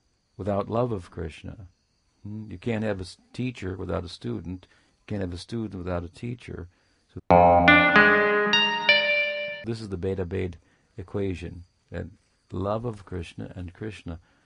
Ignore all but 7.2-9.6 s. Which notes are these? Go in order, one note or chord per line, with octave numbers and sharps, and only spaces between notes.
F2
D4
G#3
A#5
D5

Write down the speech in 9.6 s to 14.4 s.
this is the Beta Bhed equation. That love of Krishna and Krishna